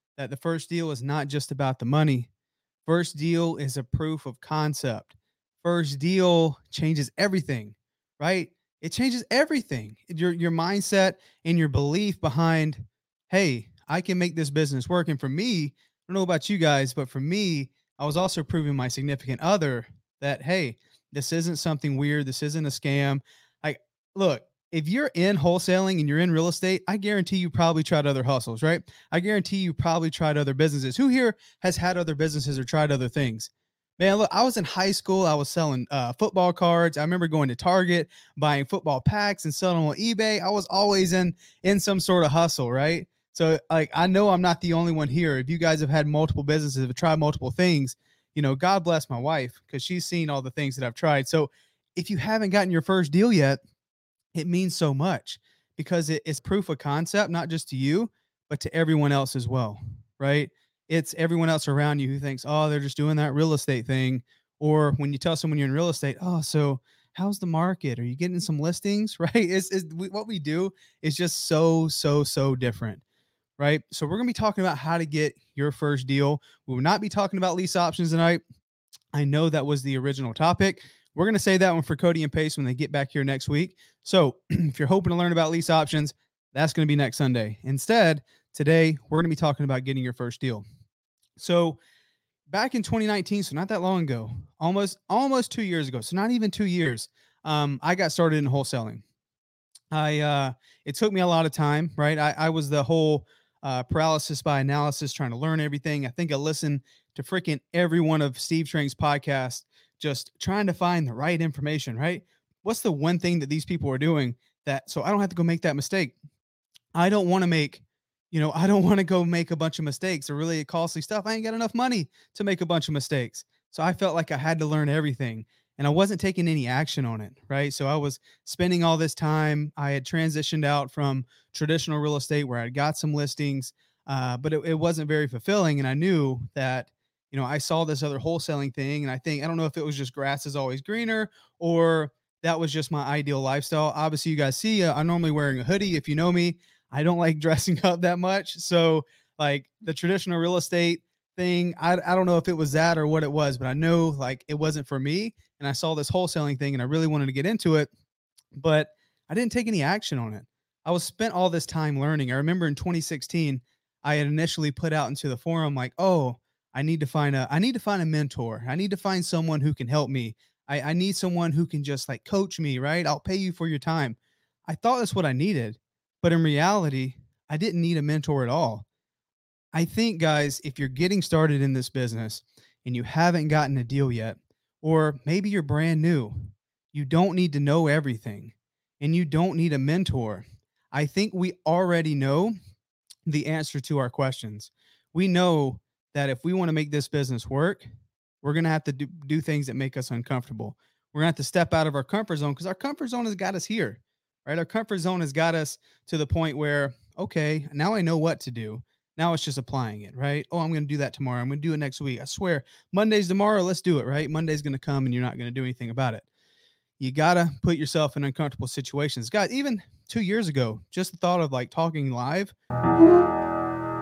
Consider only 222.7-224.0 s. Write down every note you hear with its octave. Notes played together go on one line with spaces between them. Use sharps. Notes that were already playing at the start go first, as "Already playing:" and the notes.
Already playing: E2 B2 G#3
E2
E4
G#3 F4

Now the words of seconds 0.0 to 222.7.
that the first deal is not just about the money. First deal is a proof of concept. First deal changes everything, right? It changes everything. Your your mindset and your belief behind, hey, I can make this business work. And for me, I don't know about you guys, but for me, I was also proving my significant other that hey, this isn't something weird. This isn't a scam. Like, look, if you're in wholesaling and you're in real estate, I guarantee you probably tried other hustles, right? I guarantee you probably tried other businesses. Who here has had other businesses or tried other things? Man, look, I was in high school. I was selling uh, football cards. I remember going to Target, buying football packs and selling on eBay. I was always in in some sort of hustle, right? So, like, I know I'm not the only one here. If you guys have had multiple businesses, have tried multiple things, you know, God bless my wife because she's seen all the things that I've tried. So, if you haven't gotten your first deal yet, it means so much because it, it's proof of concept, not just to you, but to everyone else as well, right? It's everyone else around you who thinks, oh, they're just doing that real estate thing. Or when you tell someone you're in real estate, oh, so how's the market? Are you getting some listings? Right? It's we, what we do is just so, so, so different. Right. So we're to be talking about how to get your first deal. We will not be talking about lease options tonight. I know that was the original topic. We're going to say that one for Cody and Pace when they get back here next week. So if you're hoping to learn about lease options, that's going to be next Sunday. Instead, today we're going to be talking about getting your first deal. So back in 2019, so not that long ago, almost almost two years ago, so not even two years, um, I got started in wholesaling. I uh, it took me a lot of time, right? I, I was the whole uh, paralysis by analysis, trying to learn everything. I think I listened to freaking every one of Steve Trang's podcasts just trying to find the right information, right? What's the one thing that these people are doing that so I don't have to go make that mistake? I don't want to make, you know, I don't want to go make a bunch of mistakes or really costly stuff. I ain't got enough money to make a bunch of mistakes. So I felt like I had to learn everything and I wasn't taking any action on it, right? So I was spending all this time. I had transitioned out from traditional real estate where I got some listings, uh, but it, it wasn't very fulfilling. And I knew that you know, I saw this other wholesaling thing, and I think I don't know if it was just grass is always greener or that was just my ideal lifestyle. Obviously, you guys see uh, I'm normally wearing a hoodie. If you know me, I don't like dressing up that much. So, like the traditional real estate thing. I, I don't know if it was that or what it was, but I know like it wasn't for me. And I saw this wholesaling thing and I really wanted to get into it, but I didn't take any action on it. I was spent all this time learning. I remember in 2016, I had initially put out into the forum like, oh, I need to find a I need to find a mentor. I need to find someone who can help me. I, I need someone who can just like coach me, right? I'll pay you for your time. I thought that's what I needed. But in reality, I didn't need a mentor at all. I think, guys, if you're getting started in this business and you haven't gotten a deal yet, or maybe you're brand new, you don't need to know everything and you don't need a mentor. I think we already know the answer to our questions. We know that if we want to make this business work, we're going to have to do, do things that make us uncomfortable. We're going to have to step out of our comfort zone because our comfort zone has got us here, right? Our comfort zone has got us to the point where, okay, now I know what to do. Now it's just applying it, right? Oh, I'm going to do that tomorrow. I'm going to do it next week. I swear, Monday's tomorrow. Let's do it, right? Monday's going to come and you're not going to do anything about it. You got to put yourself in uncomfortable situations. Guys, even two years ago, just the thought of like talking live